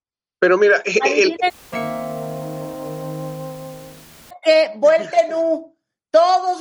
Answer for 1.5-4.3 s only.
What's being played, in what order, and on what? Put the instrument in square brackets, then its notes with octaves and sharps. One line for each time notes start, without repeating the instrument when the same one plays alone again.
[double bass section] D#3 [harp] A#3 E5 C#7 [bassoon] C4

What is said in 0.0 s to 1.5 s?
Pero mira, el...